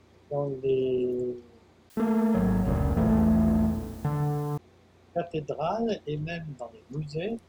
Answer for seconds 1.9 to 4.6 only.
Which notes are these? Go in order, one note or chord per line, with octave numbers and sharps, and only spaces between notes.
A3 A#3
G#1 F#3
F1 C#2 A#2
E1 A#1 E3 A3
D3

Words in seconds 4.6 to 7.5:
cathédrales et même dans les musées.